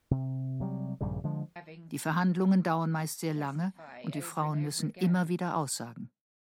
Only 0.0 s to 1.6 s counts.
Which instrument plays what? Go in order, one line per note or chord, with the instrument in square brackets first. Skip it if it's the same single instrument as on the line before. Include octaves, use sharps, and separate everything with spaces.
[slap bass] C3
C3 F#3 G3
A#1 G2 C#3 G3
D3 F3 G#3